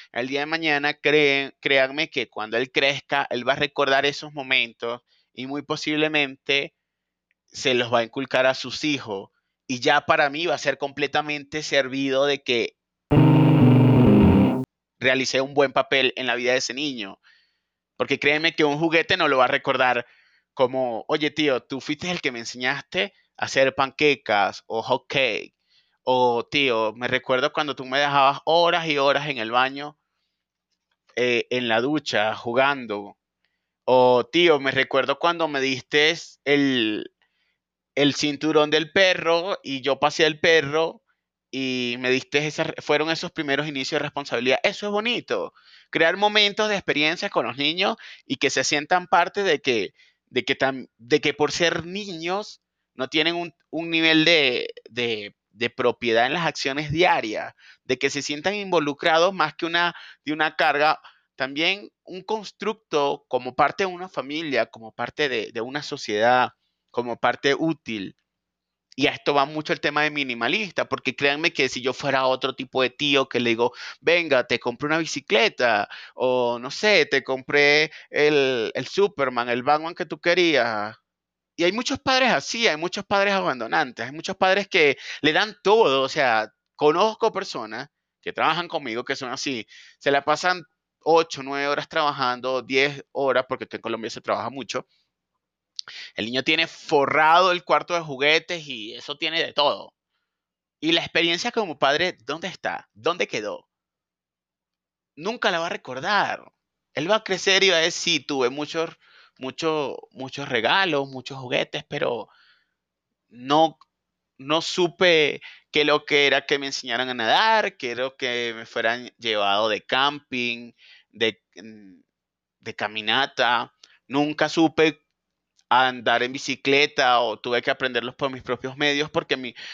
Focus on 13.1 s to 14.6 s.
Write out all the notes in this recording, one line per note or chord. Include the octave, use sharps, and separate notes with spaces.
D3
C3 D#3
B2 D3
B2
G#2 C3
F2
G2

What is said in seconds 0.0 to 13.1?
El día de mañana, creen, créanme que cuando él crezca, él va a recordar esos momentos y muy posiblemente se los va a inculcar a sus hijos. Y ya para mí va a ser completamente servido de que